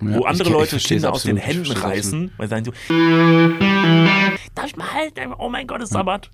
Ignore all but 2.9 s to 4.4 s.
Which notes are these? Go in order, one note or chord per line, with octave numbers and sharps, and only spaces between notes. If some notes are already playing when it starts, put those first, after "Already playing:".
Already playing: E3
G3
E3
G3